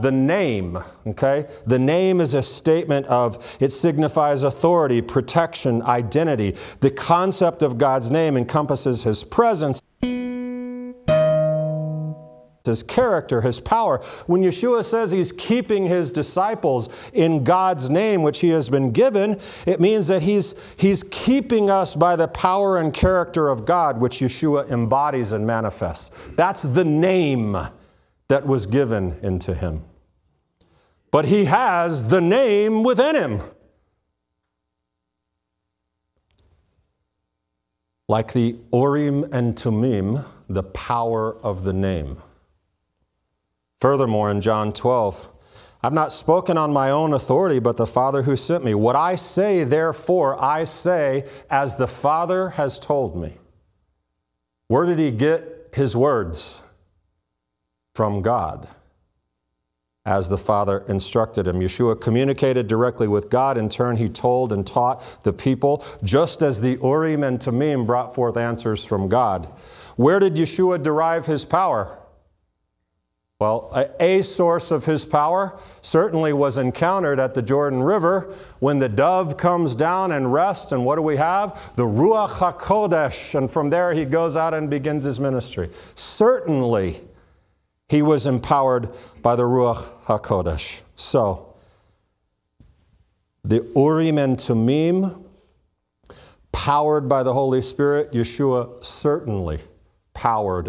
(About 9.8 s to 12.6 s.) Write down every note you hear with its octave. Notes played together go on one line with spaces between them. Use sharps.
B3
D#3 B3 D#5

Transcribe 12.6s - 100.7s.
His character, His power. When Yeshua says He's keeping His disciples in God's name, which He has been given, it means that He's, he's keeping us by the power and character of God, which Yeshua embodies and manifests. That's the name that was given into Him but he has the name within him. Like the Urim and Tumim, the power of the name. Furthermore, in John 12, I've not spoken on my own authority, but the Father who sent me. What I say, therefore, I say as the Father has told me. Where did he get his words? From God, as the Father instructed him. Yeshua communicated directly with God. In turn, he told and taught the people, just as the Urim and Tumim brought forth answers from God. Where did Yeshua derive his power? Well, a, source of his power certainly was encountered at the Jordan River when the dove comes down and rests. And what do we have? The Ruach HaKodesh. And from there he goes out and begins his ministry. Certainly he was empowered by the Ruach HaKodesh. So, the Urim and Tumim, powered by the Holy Spirit, Yeshua certainly powered